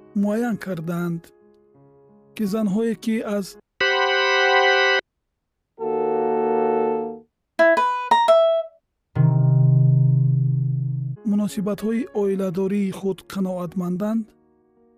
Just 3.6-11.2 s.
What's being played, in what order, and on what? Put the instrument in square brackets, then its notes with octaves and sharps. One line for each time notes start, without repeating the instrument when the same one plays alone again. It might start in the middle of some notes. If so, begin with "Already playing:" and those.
[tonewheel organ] G4 C5 F#5 B5
[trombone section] D#2 A#3 F#4 A4
[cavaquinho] E4
B4
A#5
E5
[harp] C3 D#3